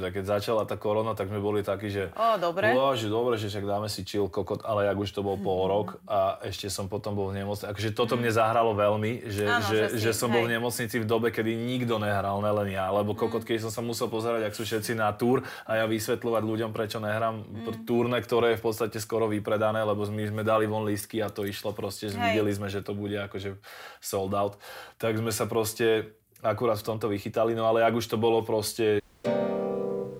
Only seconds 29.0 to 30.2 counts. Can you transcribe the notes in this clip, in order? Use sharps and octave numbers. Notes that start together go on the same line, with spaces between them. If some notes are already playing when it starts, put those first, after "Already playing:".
C3 D#3 G3 A#3 B3